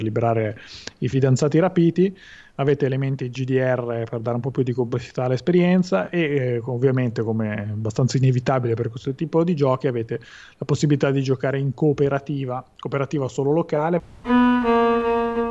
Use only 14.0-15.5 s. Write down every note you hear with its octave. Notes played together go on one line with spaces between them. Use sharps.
B3
A#3
A#3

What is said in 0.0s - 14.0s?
liberare i fidanzati rapiti avete elementi GDR per dare un po' più di complessità all'esperienza e eh, ovviamente come abbastanza inevitabile per questo tipo di giochi avete la possibilità di giocare in cooperativa, cooperativa solo locale